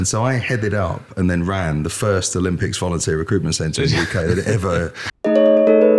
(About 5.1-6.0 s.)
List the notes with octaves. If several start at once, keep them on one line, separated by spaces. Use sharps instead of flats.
A3 D#4 G#4 D#5
C#5
D#5
C#5
A3 D#4 G#4 A4
B4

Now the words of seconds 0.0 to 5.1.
And so I headed up and then ran the first Olympics volunteer recruitment centre in the UK that ever